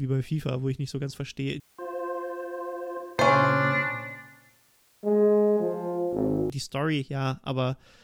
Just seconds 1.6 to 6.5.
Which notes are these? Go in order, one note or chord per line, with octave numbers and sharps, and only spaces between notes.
F4 C5
A#2 C#3 C#4 D4 C5
G#3
F3
G#1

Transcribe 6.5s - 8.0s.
Die Story, ja, aber